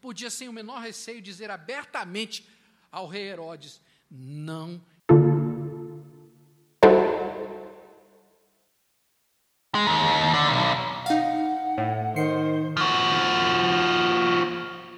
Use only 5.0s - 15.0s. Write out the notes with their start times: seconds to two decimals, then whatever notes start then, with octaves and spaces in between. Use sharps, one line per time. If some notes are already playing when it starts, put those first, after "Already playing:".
5.09 D3 A#3 F4 A4
6.83 G3 D#4 E4 F#4 A4 C5
9.75 G#3
9.87 D#2
10.34 D3
10.48 B1
11.06 D#4 F5 F#5
11.77 A2
12.16 D#3 C5 C7 C#7
12.77 F3 F#4